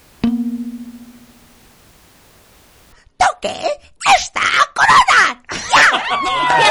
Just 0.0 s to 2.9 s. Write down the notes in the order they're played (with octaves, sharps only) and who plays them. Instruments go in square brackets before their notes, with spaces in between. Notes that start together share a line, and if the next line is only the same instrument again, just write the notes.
[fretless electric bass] A#3 B3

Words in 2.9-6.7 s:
toque esta corona.